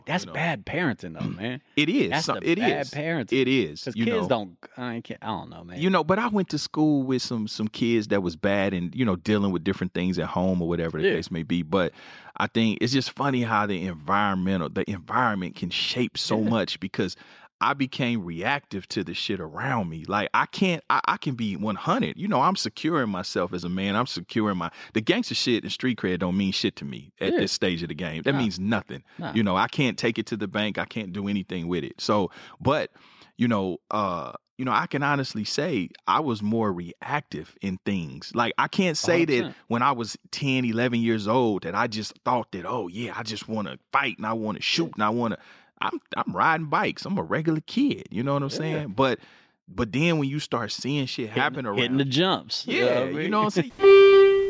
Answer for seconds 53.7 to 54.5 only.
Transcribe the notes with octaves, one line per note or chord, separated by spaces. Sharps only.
G4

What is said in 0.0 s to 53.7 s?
That's you know? bad parenting, though, man. It is. That's Some- the it bad is. parenting. It is. Because kids know, don't. I ain't, I don't know, man. you know, but I went to school with some some kids that was bad and you know dealing with different things at home or whatever the Yeah. case may be. But I think it's just funny how the environmental the environment can shape so Yeah. much because I became reactive to the shit around me. Like I can't, I, I can be 100. You know, I'm securing myself as a man. I'm securing my the gangster shit and street cred don't mean shit to me at Yeah. this stage of the game. That means nothing. You know, I can't take it to the bank. I can't do anything with it. So, but you know, uh, you know, I can honestly say I was more reactive in things. Like I can't say that 100%. when I was 10, 11 years old that I just thought that, oh yeah, I just want to fight and I want to shoot and I want to I'm I'm riding bikes. I'm a regular kid, you know what I'm saying? But but then when you start seeing shit happen around hitting the jumps. you know yeah, what I mean? you know what I'm saying?